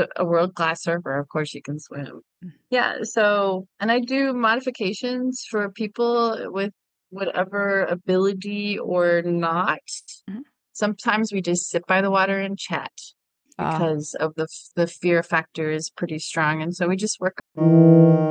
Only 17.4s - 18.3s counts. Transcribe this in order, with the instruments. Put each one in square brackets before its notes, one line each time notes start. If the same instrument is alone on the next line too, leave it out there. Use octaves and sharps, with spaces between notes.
[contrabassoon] D#3 [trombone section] E3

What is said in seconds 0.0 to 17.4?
a, a world class surfer. Of course, she can swim. Yeah. So, and I do modifications for people with whatever ability or not. Mhm. Sometimes we just sit by the water and chat Ah. because of the the fear factor is pretty strong, and so we just work